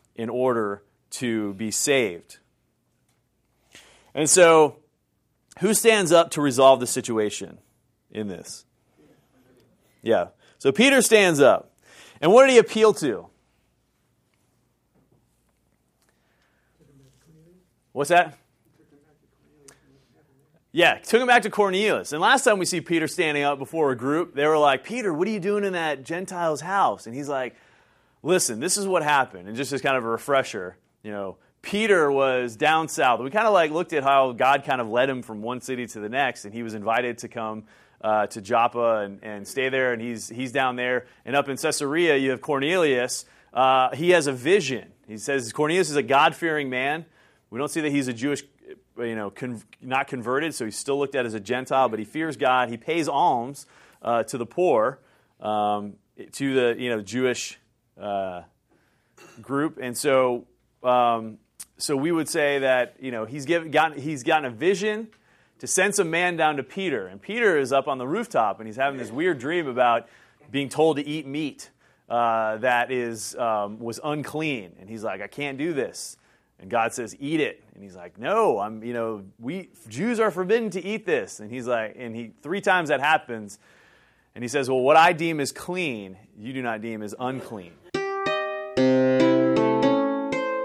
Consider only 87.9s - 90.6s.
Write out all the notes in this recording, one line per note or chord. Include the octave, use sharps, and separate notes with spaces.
G4
D#5
C3
E4
A3
C#4
C5